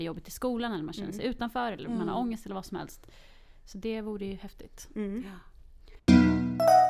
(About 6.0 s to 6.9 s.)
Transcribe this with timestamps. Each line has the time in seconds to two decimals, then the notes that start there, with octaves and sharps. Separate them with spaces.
6.08 E2 B2 F#3 B3 D#4
6.60 E5
6.68 D#5 F#5